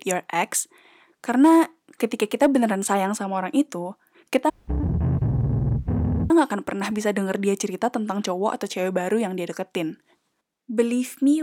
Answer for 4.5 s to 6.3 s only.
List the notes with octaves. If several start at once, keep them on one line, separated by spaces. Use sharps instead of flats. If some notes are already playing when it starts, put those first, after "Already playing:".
C2 D4
F1 B1 E2
E2 C3
D1 A1 A#2 C#3
D1 E2 G#2 B3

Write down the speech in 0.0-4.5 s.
your ex karena ketika kita beneran sayang sama orang itu, kita